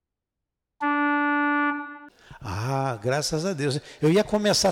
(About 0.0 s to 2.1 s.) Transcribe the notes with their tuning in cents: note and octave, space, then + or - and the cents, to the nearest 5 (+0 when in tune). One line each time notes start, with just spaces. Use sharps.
D4 -15